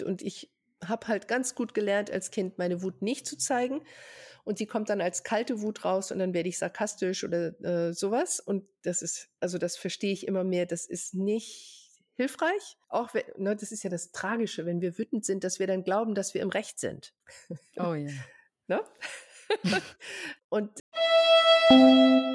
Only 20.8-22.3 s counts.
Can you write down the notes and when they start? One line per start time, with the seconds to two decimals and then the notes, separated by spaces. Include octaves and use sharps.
20.99 E5
21.70 C4